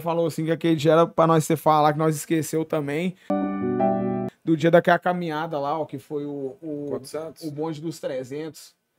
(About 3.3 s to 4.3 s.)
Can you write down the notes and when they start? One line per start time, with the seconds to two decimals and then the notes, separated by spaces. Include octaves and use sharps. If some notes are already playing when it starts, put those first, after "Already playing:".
Already playing: G3 D4 D5 F#5
3.42 D4
3.61 B2
3.79 G3 E5 G5
3.99 B2